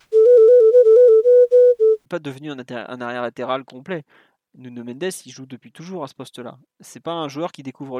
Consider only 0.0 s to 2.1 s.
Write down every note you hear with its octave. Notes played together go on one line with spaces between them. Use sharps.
A4
B4
A4
B4
A4
B4
A4
B4
A4
B4
B4
A4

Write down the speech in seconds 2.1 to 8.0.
pas devenu un, arrière latéral complet. Nuno Mendes, il joue depuis toujours à ce poste-là. C'est pas un joueur qui découvre